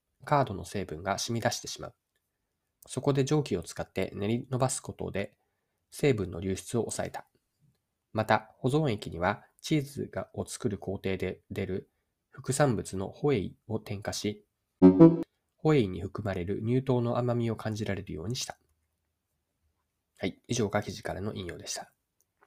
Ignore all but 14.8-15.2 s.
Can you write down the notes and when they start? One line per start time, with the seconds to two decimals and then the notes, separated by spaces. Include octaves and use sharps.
14.82 F#2
15.00 E3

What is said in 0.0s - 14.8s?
カードの成分が染み出してしまう。そこで蒸気を使って練り伸ばすことで成分の流出を抑えた。また、保存液にはチーズがを作る工程で出る副産物のホエイを添加し、